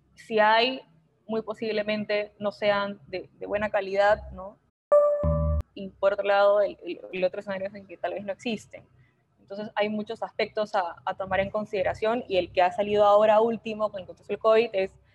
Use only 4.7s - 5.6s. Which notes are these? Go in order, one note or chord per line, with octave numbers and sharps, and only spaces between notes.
D5
D#2